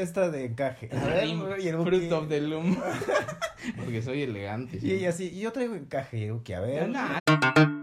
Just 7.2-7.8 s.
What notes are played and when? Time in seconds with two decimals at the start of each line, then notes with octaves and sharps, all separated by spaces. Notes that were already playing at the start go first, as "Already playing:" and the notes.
7.27 D#3
7.42 C3
7.56 D#3